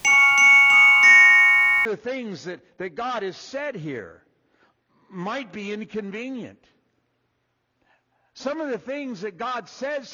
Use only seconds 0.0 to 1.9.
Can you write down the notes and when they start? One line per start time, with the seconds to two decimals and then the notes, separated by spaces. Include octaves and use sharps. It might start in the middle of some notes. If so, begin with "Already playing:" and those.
0.05 G#5 C#6 F6 C#7 F7
0.38 C#7 F7
0.70 G#5 C6 D#6 C#7 F7
1.03 A#6 C#7